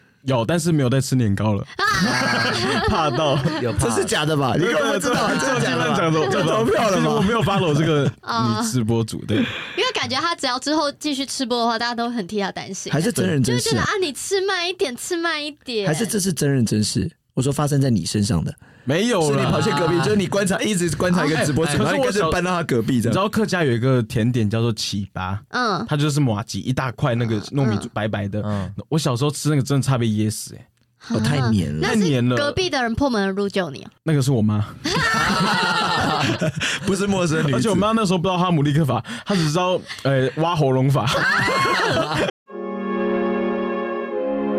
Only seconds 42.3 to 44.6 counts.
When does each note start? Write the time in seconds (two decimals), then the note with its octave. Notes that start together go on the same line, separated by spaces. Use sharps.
42.49 G3 A#3 F4 G#4 C#5
44.16 G#3 C#4 F4 C5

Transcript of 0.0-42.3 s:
有，但是没有在吃年糕了，怕到有，这是假的吧？你怎么知道？这是假的，讲的就投票了吗？我没有 follow 这个女直播主，对，因 为感觉他只要之后继续吃播的话，大家都很替他担心，还是真人真事？就觉得啊，你吃慢一点，吃慢一点，还是这是真人真事？我说发生在你身上的没有，是你跑去隔壁，就是你观察，一直观察一个直播主，然后开始搬到他隔壁。你知道客家有一个甜点叫做糍粑，嗯，它就是麻吉一大块那个糯米白白的，嗯，我小时候吃那个真的差被噎死，哎。哦，太黏了，太黏了。隔壁的人破门而入救你那个是我妈，不是陌生女。而且我妈那时候不知道哈姆立克法，她只知道呃挖喉咙法。